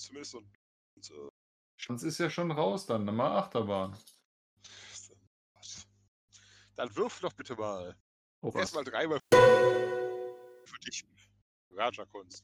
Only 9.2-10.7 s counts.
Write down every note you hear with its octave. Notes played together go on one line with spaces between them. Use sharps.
F#4 B4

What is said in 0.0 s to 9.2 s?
du zumindest so ein. So, Chance ist ja schon raus dann, dann mal Achterbahn. dann wirf doch bitte mal. Oh? Erstmal dreimal